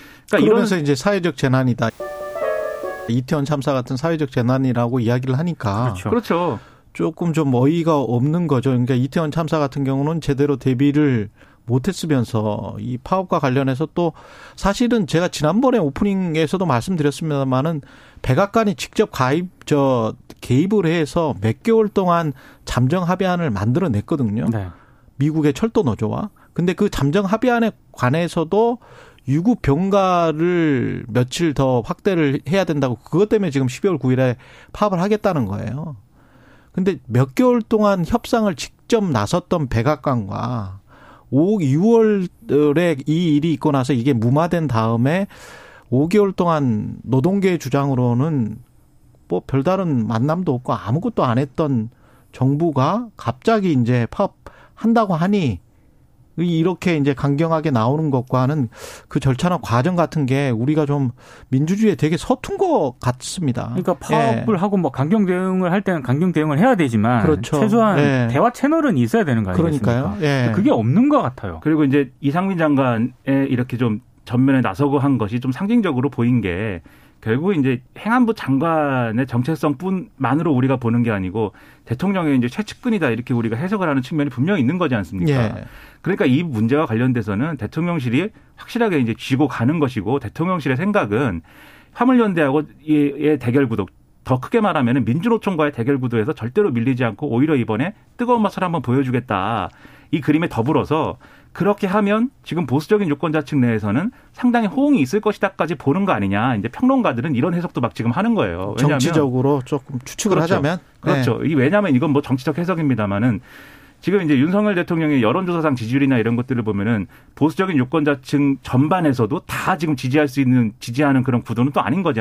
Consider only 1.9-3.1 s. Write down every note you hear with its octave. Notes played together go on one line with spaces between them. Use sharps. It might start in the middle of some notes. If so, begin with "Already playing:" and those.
F#4 D5
D5
E5
A4 C5 C#5 D#5
D5
F#4 C#5